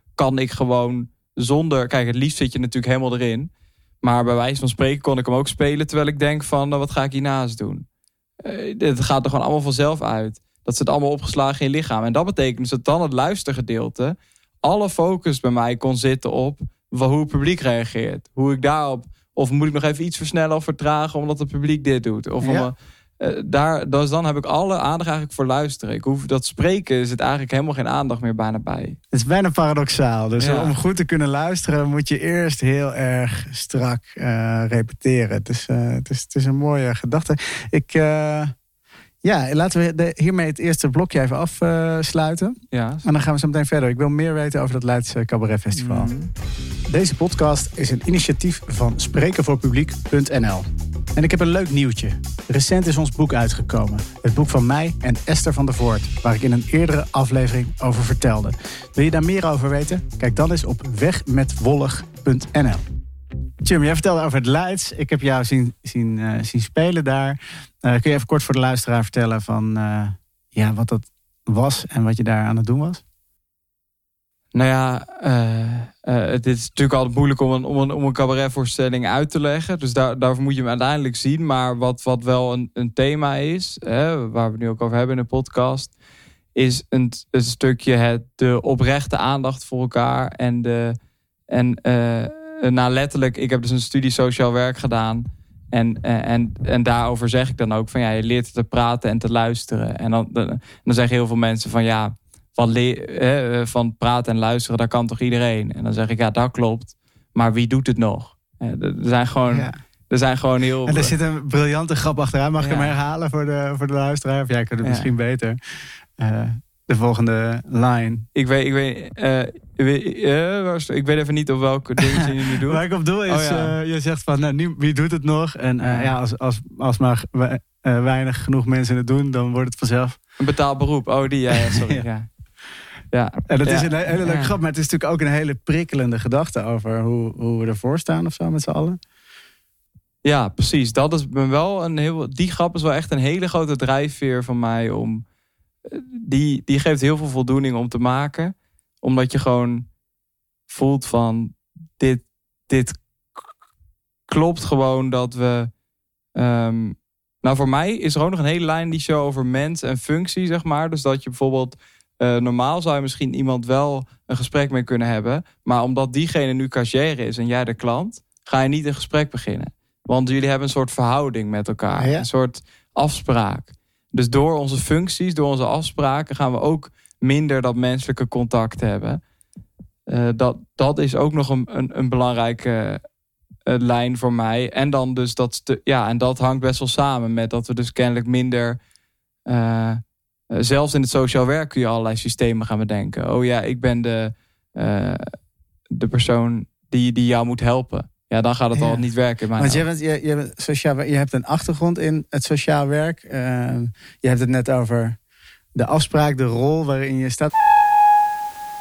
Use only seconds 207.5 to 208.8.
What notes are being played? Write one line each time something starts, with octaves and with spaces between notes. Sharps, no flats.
A5
G#5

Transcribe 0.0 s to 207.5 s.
Kan ik gewoon zonder. Kijk, het liefst zit je natuurlijk helemaal erin. Maar bij wijze van spreken kon ik hem ook spelen. Terwijl ik denk van, nou, wat ga ik hiernaast doen? Uh, het gaat er gewoon allemaal vanzelf uit. Dat zit allemaal opgeslagen in je lichaam. En dat betekent dus dat dan het luistergedeelte. alle focus bij mij kon zitten op hoe het publiek reageert. Hoe ik daarop. Of moet ik nog even iets versnellen of vertragen omdat het publiek dit doet? Of eh, daar, dus dan heb ik alle aandacht eigenlijk voor luisteren. Ik hoef dat spreken, is het eigenlijk helemaal geen aandacht meer bijna bij. Het is bijna paradoxaal. Dus om goed te kunnen luisteren, moet je eerst heel erg strak uh, repeteren. Het is, uh, het, is, het is een mooie gedachte. Ik. Ja, laten we de, hiermee het eerste blokje even afsluiten. ja. En dan gaan we zo meteen verder. Ik wil meer weten over dat Leidse Cabaret Festival. Mm. Deze podcast is een initiatief van sprekenvoorpubliek.nl. En ik heb een leuk nieuwtje. Recent is ons boek uitgekomen. Het boek van mij en Esther van der Voort, waar ik in een eerdere aflevering over vertelde. Wil je daar meer over weten? Kijk dan eens op wegmetwollig.nl. Jij vertelde over het Leids. Ik heb jou zien, zien, uh, zien spelen daar. Uh, kun je even kort voor de luisteraar vertellen van uh, ja, wat dat was en wat je daar aan het doen was? Nou ja, het is natuurlijk altijd moeilijk om een, om een, om een cabaretvoorstelling uit te leggen. Dus daar, daarvoor moet je hem uiteindelijk zien. Maar wat, wat wel een, een thema is, hè, waar we het nu ook over hebben in de podcast, is een, een stukje het, de oprechte aandacht voor elkaar en de. En nou, letterlijk, ik heb dus een studie sociaal werk gedaan. En, eh, en, en daarover zeg ik dan ook van ja, je leert te praten en te luisteren. En dan, dan, zeggen heel veel mensen van ja, van, eh, van praten en luisteren, dat kan toch iedereen? En dan zeg ik ja, dat klopt. Maar wie doet het nog? er zijn gewoon. Er zijn gewoon heel. En er zit een briljante grap achteraan. Mag ik hem herhalen voor de, voor de luisteraar? Of jij kunt het misschien beter. Uh, de volgende line. Ik weet, ik weet, uh, ik weet even niet op welke dingen je nu doet. Waar ik op doe is, oh, ja. uh, je zegt van, nou, wie doet het nog? En uh, ja, als, als, als maar weinig genoeg mensen het doen, dan wordt het vanzelf. Een betaald beroep, oh die, ja, ja sorry. ja. ja. Ja. En dat is een hele leuke grap, maar het is natuurlijk ook een hele prikkelende gedachte over hoe, hoe we ervoor staan of zo met z'n allen. Ja, precies. Dat is wel een heel. Die grap is wel echt een hele grote drijfveer van mij om die, die geeft heel veel voldoening om te maken. Omdat je gewoon voelt van dit, dit klopt gewoon dat we. Um, nou, voor mij is er ook nog een hele lijn die show over mens en functie, zeg maar. Dus dat je bijvoorbeeld. Uh, normaal zou je misschien iemand wel een gesprek mee kunnen hebben. Maar omdat diegene nu cashier is en jij de klant, ga je niet een gesprek beginnen. Want jullie hebben een soort verhouding met elkaar. Een soort afspraak. Dus door onze functies, door onze afspraken, gaan we ook minder dat menselijke contact hebben. Uh, dat, dat is ook nog een, een, een belangrijke uh, lijn voor mij. En dan dus dat ja, en dat hangt best wel samen met dat we dus kennelijk minder. Uh, zelfs in het sociaal werk kun je allerlei systemen gaan bedenken. Oh ja, ik ben de, de persoon die, die jou moet helpen. Ja, dan gaat het al niet werken. Want je, bent, je, je, bent sociaal, je hebt een achtergrond in het sociaal werk. Uh, je hebt het net over de afspraak, de rol waarin je staat.